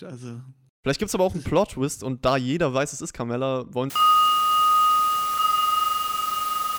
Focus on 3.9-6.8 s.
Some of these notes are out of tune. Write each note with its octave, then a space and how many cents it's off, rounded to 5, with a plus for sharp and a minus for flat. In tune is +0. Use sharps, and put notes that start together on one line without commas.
D#6 +0
D#6 +30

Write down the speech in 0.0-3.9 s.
Also. Vielleicht gibt es aber auch einen Plot-Twist und da jeder weiß, es ist Carmella, wollen